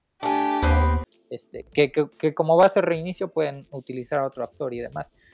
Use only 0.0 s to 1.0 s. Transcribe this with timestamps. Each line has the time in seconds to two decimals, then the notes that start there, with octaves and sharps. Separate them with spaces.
0.23 A3 D4 G4 G#5
0.63 D#2 B3 C4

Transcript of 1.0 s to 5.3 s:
este, que, que, como va a ser reinicio pueden utilizar a otro actor y demás.